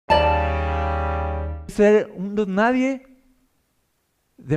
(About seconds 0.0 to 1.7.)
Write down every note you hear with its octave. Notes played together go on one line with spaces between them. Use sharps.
D#2 C#3 G3 D5 A5